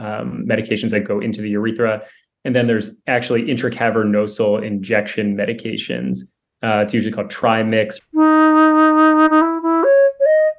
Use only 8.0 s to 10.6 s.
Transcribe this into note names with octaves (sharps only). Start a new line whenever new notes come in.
D#4
D#4
E4
E4
C#5
C#5
D#5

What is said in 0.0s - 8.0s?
um, medications that go into the urethra. And then there's actually intracavernosal injection medications. Uh, it's usually called trimix